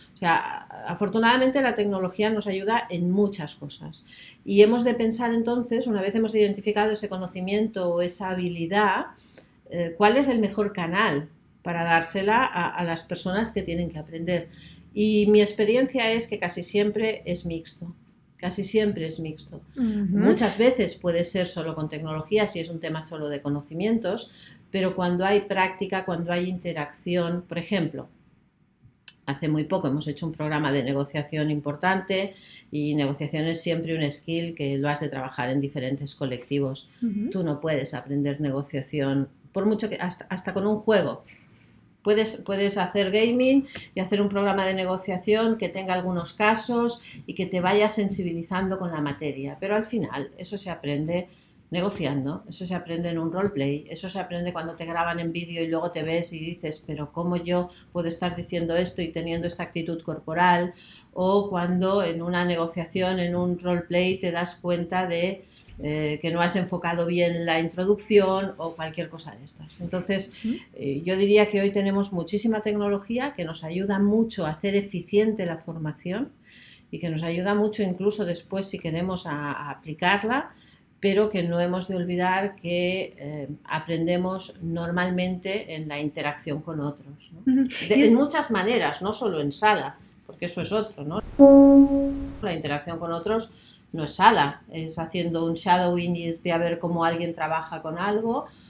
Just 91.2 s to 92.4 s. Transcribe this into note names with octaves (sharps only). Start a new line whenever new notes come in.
C#4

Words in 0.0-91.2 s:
O sea, afortunadamente la tecnología nos ayuda en muchas cosas. Y hemos de pensar entonces, una vez hemos identificado ese conocimiento o esa habilidad, eh, cuál es el mejor canal para dársela a, las personas que tienen que aprender. Y mi experiencia es que casi siempre es mixto. Casi siempre es mixto. Muchas veces puede ser solo con tecnología, si es un tema solo de conocimientos, pero cuando hay práctica, cuando hay interacción, por ejemplo, hace muy poco hemos hecho un programa de negociación importante y negociación es siempre un skill que lo has de trabajar en diferentes colectivos. Tú no puedes aprender negociación, por mucho que hasta, hasta con un juego Puedes, hacer gaming y hacer un programa de negociación que tenga algunos casos y que te vaya sensibilizando con la materia. Pero al final eso se aprende negociando, eso se aprende en un roleplay, eso se aprende cuando te graban en vídeo y luego te ves y dices, pero ¿cómo yo puedo estar diciendo esto y teniendo esta actitud corporal? O cuando en una negociación, en un roleplay, te das cuenta de eh, que no has enfocado bien la introducción o cualquier cosa de estas. Entonces, eh, yo diría que hoy tenemos muchísima tecnología que nos ayuda mucho a hacer eficiente la formación y que nos ayuda mucho incluso después si queremos a, aplicarla, pero que no hemos de olvidar que eh, aprendemos normalmente en la interacción con otros. De, en muchas maneras, no solo en sala, porque eso es otro, ¿no?